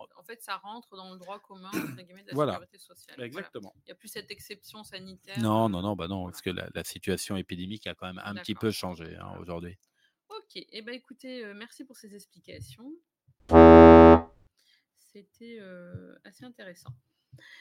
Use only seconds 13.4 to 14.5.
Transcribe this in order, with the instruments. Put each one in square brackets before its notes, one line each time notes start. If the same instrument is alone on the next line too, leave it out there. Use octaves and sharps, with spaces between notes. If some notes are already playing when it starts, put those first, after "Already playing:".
[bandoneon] E2